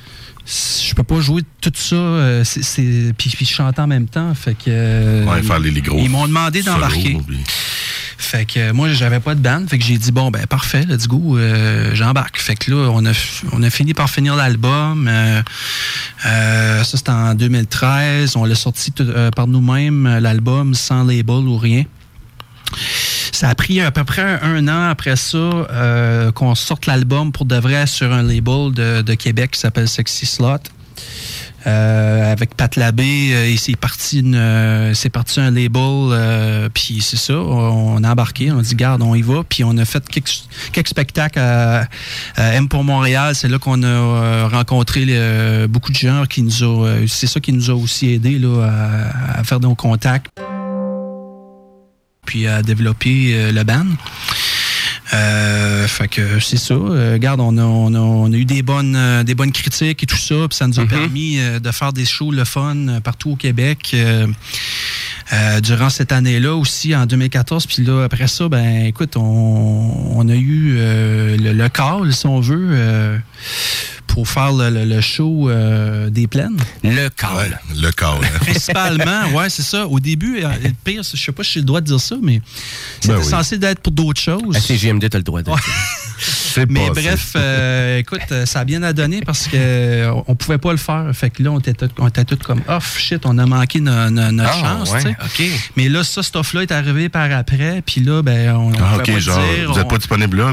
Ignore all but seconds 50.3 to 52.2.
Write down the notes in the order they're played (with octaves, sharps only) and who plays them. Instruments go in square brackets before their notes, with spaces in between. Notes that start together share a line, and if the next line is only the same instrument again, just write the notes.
[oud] G3 C4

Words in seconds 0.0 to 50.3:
je peux pas jouer tout ça, euh, c'est- puis, puis chanter en même temps. Fait que. euh, Ouais, faire les- les gros Ils m'ont demandé d'embarquer. Fait que euh, moi, j'avais pas de band. Fait que j'ai dit, bon, ben parfait, let's go, euh, j'embarque. Fait que là, on a, on a fini par finir l'album. Euh, euh, ça, c'était en 2013. On l'a sorti euh, par nous-mêmes, l'album, sans label ou rien. Ça a pris à peu près un, an après ça qu'on sorte l'album pour de vrai sur un label de, de Québec qui s'appelle Sexy Slot. Euh, avec Pat Labbé, euh, et c'est parti, une, euh, c'est parti un label, euh, puis c'est ça, on, a embarqué, on a dit garde, on y va, puis on a fait quelques, spectacles à, M pour Montréal, c'est là qu'on a euh, rencontré euh, beaucoup de gens qui nous ont, euh, c'est ça qui nous a aussi aidé là, à, à faire nos contacts